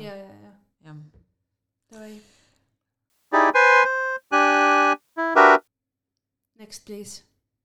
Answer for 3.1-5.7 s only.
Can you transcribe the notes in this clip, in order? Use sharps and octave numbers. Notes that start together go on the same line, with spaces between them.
D#4 E4 G4 G#4 D5
B4 C5 G#5 C6
C5
D4 G4 G#5 F#6
E4
D4 F#4 G4 A#4 B4 E5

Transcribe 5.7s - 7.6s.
Next please